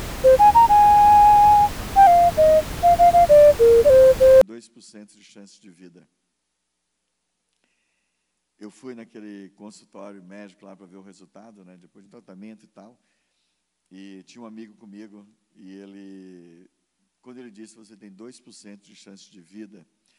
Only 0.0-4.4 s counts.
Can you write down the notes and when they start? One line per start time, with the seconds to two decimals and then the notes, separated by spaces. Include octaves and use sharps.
0.24 C5
0.39 G#5
0.55 A#5
0.69 G#5
1.96 G5
2.07 F5
2.37 D#5
2.83 F5
2.98 F5
3.13 F5
3.29 D5
3.59 A#4
3.85 D5
3.90 C5
4.20 C5